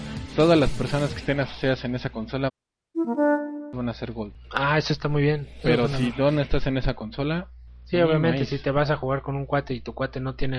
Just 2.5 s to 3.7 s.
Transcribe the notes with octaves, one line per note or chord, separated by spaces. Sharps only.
E4
A#3
D4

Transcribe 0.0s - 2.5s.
todas las personas que estén asociadas en esa consola